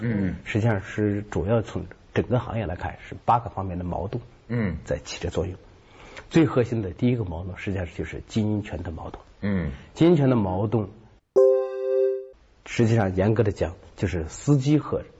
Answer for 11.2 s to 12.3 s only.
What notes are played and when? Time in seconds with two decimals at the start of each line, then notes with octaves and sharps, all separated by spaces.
11.36 G4 C5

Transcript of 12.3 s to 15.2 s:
实际上严格的讲，就是司机和